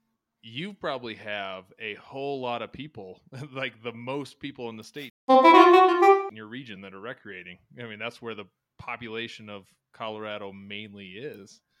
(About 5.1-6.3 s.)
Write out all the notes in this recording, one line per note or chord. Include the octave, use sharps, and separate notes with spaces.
C4
E4
F#4
F4
F#4
F4
G4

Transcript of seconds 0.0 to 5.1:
you probably have a whole lot of people, like the most people in the state